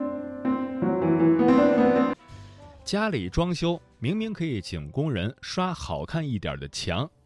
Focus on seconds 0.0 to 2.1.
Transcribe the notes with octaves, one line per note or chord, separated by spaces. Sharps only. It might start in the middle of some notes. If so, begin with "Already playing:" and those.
Already playing: C4 D4
C4
F#3
E3
E3
B3
C4
D4
B3
C4